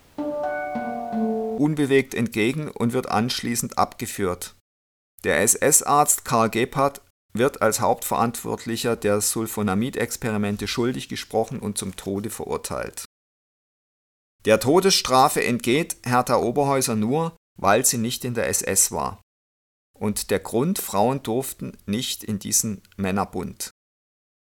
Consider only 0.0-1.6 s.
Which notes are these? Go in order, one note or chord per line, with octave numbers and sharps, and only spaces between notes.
D4
F#5
A#3
A3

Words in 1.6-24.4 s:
unbewegt entgegen und wird anschließend abgeführt. Der SS-Arzt Karl Gebhardt wird als Hauptverantwortlicher der Sulfonamid-Experimente schuldig gesprochen und zum Tode verurteilt. Der Todesstrafe entgeht Hertha Oberhäuser nur, weil sie nicht in der SS war. Und der Grund, Frauen durften nicht in diesen Männerbund.